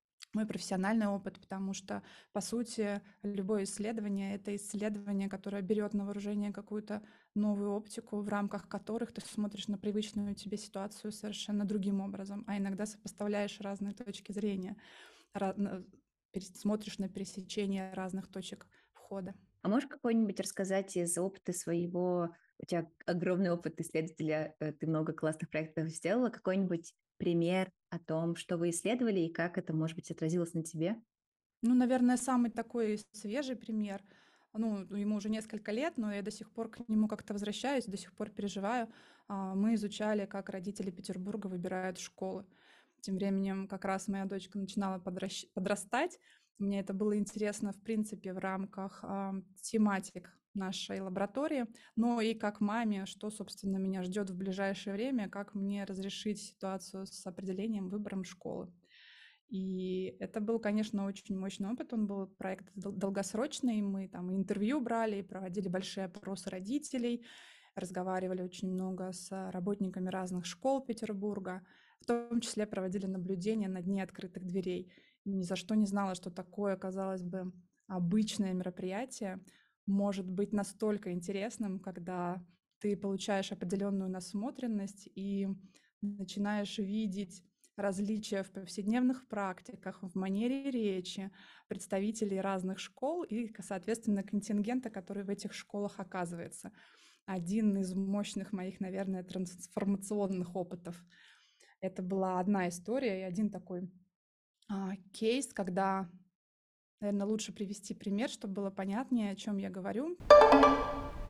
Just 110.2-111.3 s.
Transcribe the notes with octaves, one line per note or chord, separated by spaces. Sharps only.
D5
A4
C#4
D5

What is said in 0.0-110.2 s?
мой профессиональный опыт, потому что, по сути, любое исследование— это исследование, которое берет на вооружение какую-то новую оптику, в рамках которых ты смотришь на привычную тебе ситуацию совершенно другим образом, а иногда сопоставляешь разные точки зрения, смотришь на пересечение разных точек входа. А можешь какой-нибудь рассказать из опыта своего, у тебя огромный опыт исследователя, э, ты много классных проектов сделала, какой-нибудь пример о том, что вы исследовали и как это, может быть, отразилось на тебе? Ну, наверное, самый такой свежий пример. Ну, ему уже несколько лет, но я до сих пор к нему как-то возвращаюсь, до сих пор переживаю. А, мы изучали, как родители Петербурга выбирают школы. Тем временем как раз моя дочка начинала подрастать. Мне это было интересно, в принципе, в рамках э, тематик нашей лаборатории, но и как маме, что, собственно, меня ждет в ближайшее время, как мне разрешить ситуацию с определением, выбором школы. И это был, конечно, очень мощный опыт. Он был проект долгосрочный. Мы там интервью брали, проводили большие опросы родителей, разговаривали очень много с работниками разных школ Петербурга, в том числе проводили наблюдения на дне открытых дверей. Ни за что не знала, что такое, казалось бы, обычное мероприятие может быть настолько интересным, когда ты получаешь определенную насмотренность и начинаешь видеть различия в повседневных практиках, в манере речи представителей разных школ и, соответственно, контингента, который в этих школах оказывается. Один из мощных моих, наверное, трансформационных опытов. Это была одна история и один такой а, кейс, когда Наверное, лучше привести пример, чтобы было понятнее, о чем я говорю.